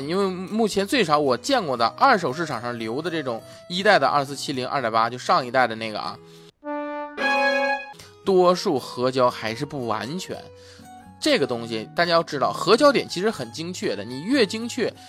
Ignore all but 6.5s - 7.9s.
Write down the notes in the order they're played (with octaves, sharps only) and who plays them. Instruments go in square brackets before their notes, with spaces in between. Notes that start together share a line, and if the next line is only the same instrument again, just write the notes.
[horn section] D4
[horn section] C4 C#5 [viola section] G#5